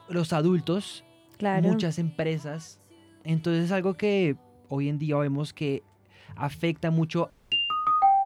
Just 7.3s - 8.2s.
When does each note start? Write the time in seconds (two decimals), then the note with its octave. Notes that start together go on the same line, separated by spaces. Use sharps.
7.52 F7
7.70 D#6
7.87 D#6
8.02 G5